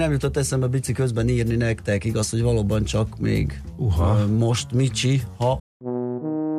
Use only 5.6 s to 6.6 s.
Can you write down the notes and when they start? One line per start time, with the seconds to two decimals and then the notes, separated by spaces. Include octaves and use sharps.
5.83 B2
6.21 D#3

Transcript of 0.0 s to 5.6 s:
nem jutott eszembe bici közben írni nektek, igaz, hogy valóban csak még Uha. most Micsi, ha